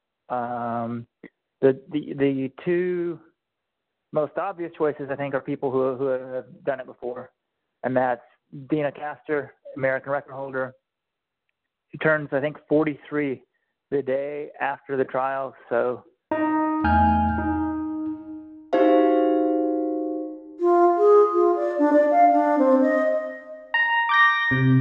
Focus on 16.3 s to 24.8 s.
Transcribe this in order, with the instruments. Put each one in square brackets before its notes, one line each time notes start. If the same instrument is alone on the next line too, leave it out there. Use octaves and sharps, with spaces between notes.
[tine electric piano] D#4
E2 A3 G#5 F6 G6
D#4
[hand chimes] D#4 F#4 G4 C5 F5
[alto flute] F4
G#4
F4
D5
D4
D5
F5
D4
C4
D#5
[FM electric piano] A#5
D6 G6 A#6
C3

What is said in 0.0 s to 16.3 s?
Um, the the the two most obvious choices I think are people who who have done it before, and that's Deena Kastor, American record holder. She turns I think 43 the day after the trials, so